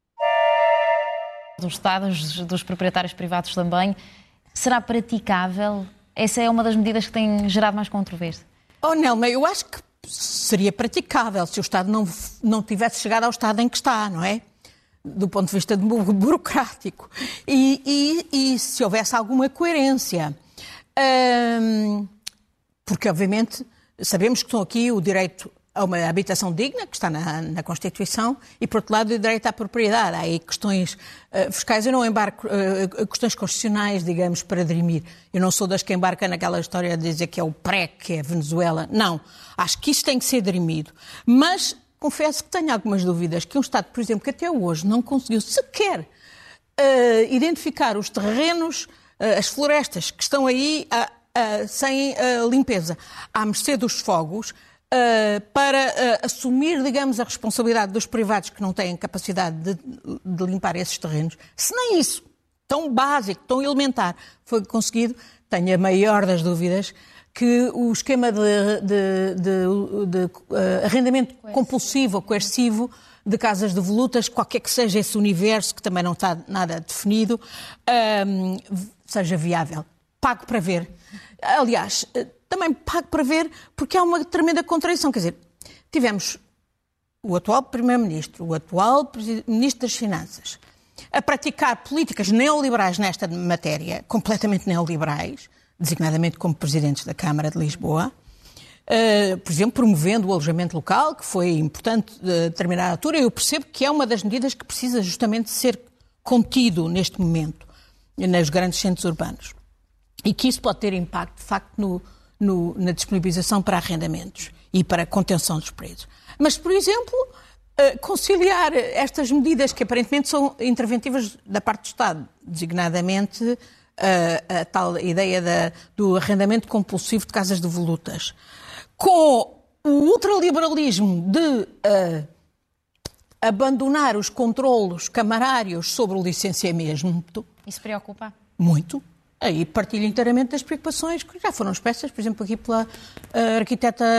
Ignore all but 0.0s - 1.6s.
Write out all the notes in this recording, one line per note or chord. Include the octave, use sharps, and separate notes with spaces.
D5 E5 F5 A#5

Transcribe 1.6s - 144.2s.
do Estado, dos proprietários privados também. Será praticável? Essa é uma das medidas que tem gerado mais controvérsia. Oh, Nelma, eu acho que seria praticável se o Estado não, não tivesse chegado ao estado em que está, não é? Do ponto de vista burocrático. E, e, e se houvesse alguma coerência. Hum, porque, obviamente, sabemos que estão aqui o direito a uma habitação digna, que está na, na, Constituição, e, por outro lado, o direito à propriedade. Há aí questões uh, fiscais. Eu não embarco uh, questões constitucionais, digamos, para dirimir. Eu não sou das que embarca naquela história de dizer que é o pré, que é Venezuela. Não. Acho que isso tem que ser dirimido. Mas confesso que tenho algumas dúvidas que um Estado, por exemplo, que até hoje não conseguiu sequer uh, identificar os terrenos, as florestas que estão aí sem limpeza, à mercê dos fogos, uh, para uh, assumir, digamos, a responsabilidade dos privados que não têm capacidade de, de, limpar esses terrenos. Se nem isso, tão básico, tão elementar, foi conseguido, tenho a maior das dúvidas que o esquema de, de, de, uh, arrendamento compulsivo ou coercivo de casas de volutas, qualquer que seja esse universo, que também não está nada definido, um, seja viável. Pago para ver. Aliás, também pago para ver, porque há uma tremenda contradição. Quer dizer, tivemos o atual Primeiro-Ministro, o atual Ministro das Finanças, a praticar políticas neoliberais nesta matéria, completamente neoliberais, designadamente como presidentes da Câmara de Lisboa, uh, por exemplo, promovendo o alojamento local, que foi importante a determinada altura. Eu percebo que é uma das medidas que precisa justamente ser contido neste momento nos grandes centros urbanos. E que isso pode ter impacto, de facto, no, no, na disponibilização para arrendamentos e para contenção dos preços. Mas, por exemplo, uh, conciliar estas medidas que aparentemente são interventivas da parte do Estado, designadamente uh, a tal ideia da, do arrendamento compulsivo de casas de volutas, com o ultraliberalismo de uh, abandonar os controlos camarários sobre o licenciamento. Isso preocupa? Muito. Aí partilho inteiramente das preocupações que já foram expressas, por exemplo, aqui pela uh, arquiteta